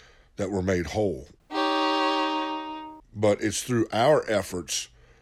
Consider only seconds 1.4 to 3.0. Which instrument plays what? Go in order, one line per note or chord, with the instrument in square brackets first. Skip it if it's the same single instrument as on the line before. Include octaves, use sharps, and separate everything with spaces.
[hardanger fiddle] D#4 [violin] G4 C#5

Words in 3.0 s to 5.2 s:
But it's through our efforts